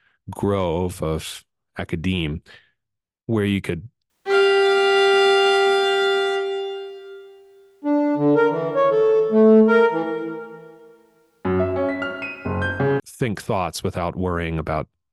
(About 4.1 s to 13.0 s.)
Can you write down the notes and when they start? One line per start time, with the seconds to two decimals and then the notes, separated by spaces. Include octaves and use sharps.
4.26 G4 F5
7.84 D4
8.17 D3
8.36 A#4
8.51 E3
8.75 C#5
8.91 A4
9.31 A3
9.68 A#4
9.91 E3
11.45 F#2
11.60 E5
11.76 C#4
11.89 B6
12.02 F6
12.22 D#7
12.45 F#1
12.62 G6
12.80 C#3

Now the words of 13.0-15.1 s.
think thoughts without worrying about